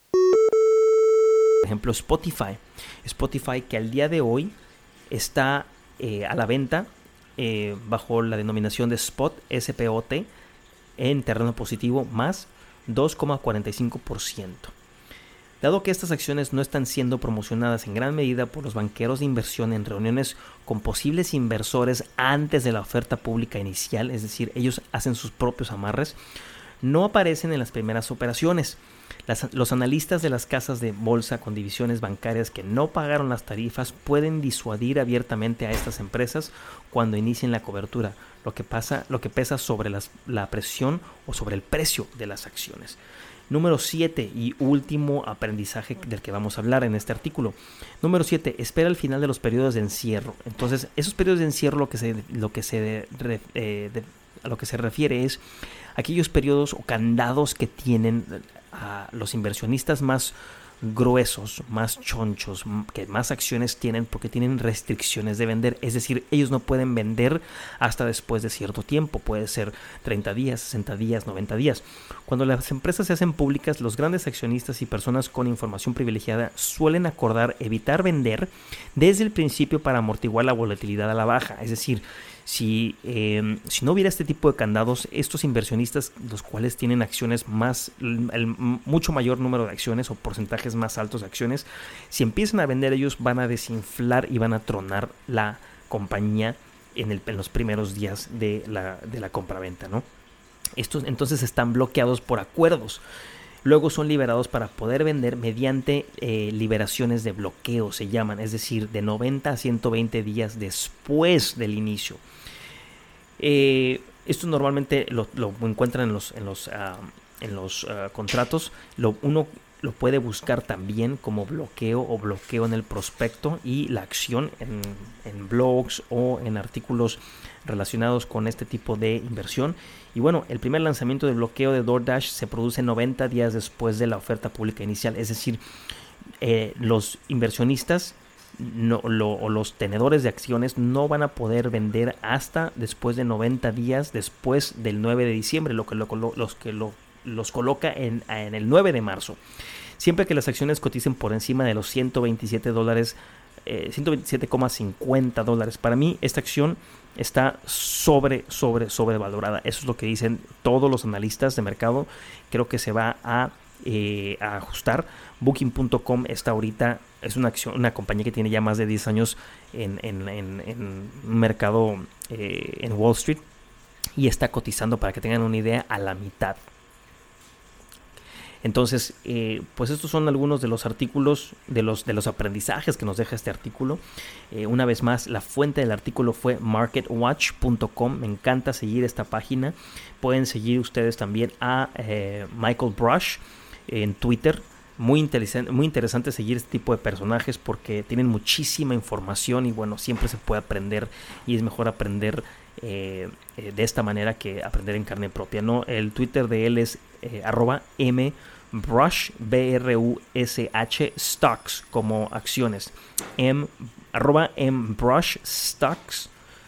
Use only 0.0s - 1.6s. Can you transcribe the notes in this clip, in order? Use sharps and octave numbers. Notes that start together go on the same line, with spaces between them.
F#4
A4
A4